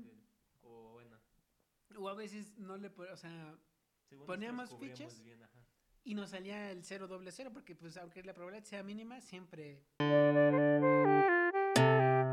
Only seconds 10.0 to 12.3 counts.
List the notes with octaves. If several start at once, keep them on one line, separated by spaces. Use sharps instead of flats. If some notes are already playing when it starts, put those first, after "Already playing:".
Already playing: D3
D5
D5
C5
D5
C5
G4
F4
G4
C3 A4
G4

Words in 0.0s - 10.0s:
O bueno. O a veces no le, o sea, según Poníamos fichas. bien, ajá. Y nos salía el 0 doble 0, porque pues aunque la probabilidad sea mínima, siempre